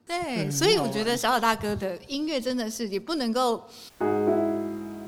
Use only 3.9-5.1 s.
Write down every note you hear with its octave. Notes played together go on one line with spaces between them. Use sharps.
G#2 F#4 G#4
E4 F#4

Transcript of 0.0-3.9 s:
对，所以我觉得小小大哥的音乐真的是也不能够